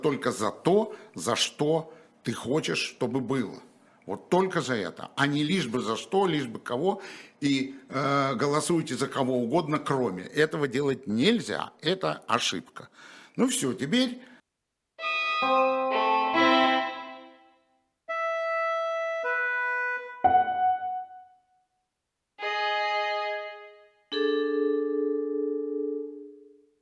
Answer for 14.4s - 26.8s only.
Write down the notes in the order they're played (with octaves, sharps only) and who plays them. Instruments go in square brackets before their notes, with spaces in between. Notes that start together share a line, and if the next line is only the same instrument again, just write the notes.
[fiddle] E5 D#6
[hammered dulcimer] C4
[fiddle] A3
[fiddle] C4 E5 [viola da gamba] E4
[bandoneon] E5
B4
[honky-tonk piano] F#5
[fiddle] G#4 D#5
[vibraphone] D4 G#4 A4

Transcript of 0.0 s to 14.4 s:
только за то, за что ты хочешь, чтобы было. Вот только за это, а не лишь бы за что, лишь бы кого, и э, голосуйте за кого угодно, кроме. Этого делать нельзя, это ошибка. Ну все, теперь